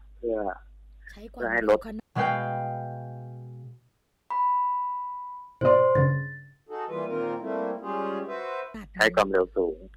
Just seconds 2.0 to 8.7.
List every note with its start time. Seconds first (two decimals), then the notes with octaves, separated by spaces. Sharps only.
2.15 B2 G#3 B4 F5 G5 G6
4.30 B5
5.61 G#2 B2 C5 D5 C6
5.95 G2 C#3 A6
6.69 D#4 F#4 G#4 A4
6.88 E3 G3 A#3 F4 B4
7.07 A#2 D#3 A#3 C4 F4 A#4
7.40 G3 A3 A#3 C4 E4
7.81 G3 G#3 C#4 F4 G4 G#4
8.27 F#4 B4 C5 E5